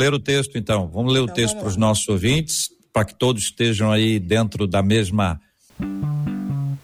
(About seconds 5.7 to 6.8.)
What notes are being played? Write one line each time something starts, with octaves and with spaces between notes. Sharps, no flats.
G3 B3 D4
D3
G3 B3 D4
C#3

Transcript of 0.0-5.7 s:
ler o texto então. Vamos ler então, o texto para os nossos ouvintes, para que todos estejam aí dentro da mesma